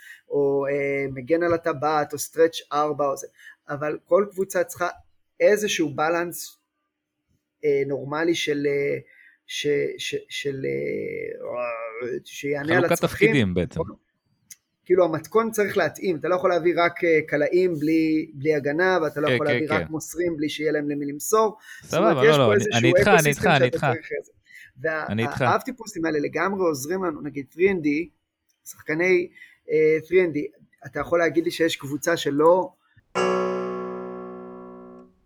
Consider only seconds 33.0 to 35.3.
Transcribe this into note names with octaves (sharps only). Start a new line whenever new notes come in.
B1 B2 A4 C#5 D5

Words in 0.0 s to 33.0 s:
או אה, מגן על הטבעת, או stretch ארבע, או זה, אבל כל קבוצה צריכה איזשהו balance אה, נורמלי של, אה, ש, ש, של אה, שיענה על הצרכים. חלוקת תפקידים בעצם. כאילו המתכון צריך להתאים, אתה לא יכול להביא רק אה, קלעים בלי, בלי הגנה, ואתה לא כן, יכול כן, להביא כן. רק מוסרים בלי שיהיה להם למי למסור. סבבה, לא, לא, אני- איתך, אני איתך, אני איתך. איתך. והאבטיפוסים האלה לגמרי עוזרים לנו, נגיד 3 and D, שחקני אה, 3 and D, אתה יכול להגיד לי שיש קבוצה שלא,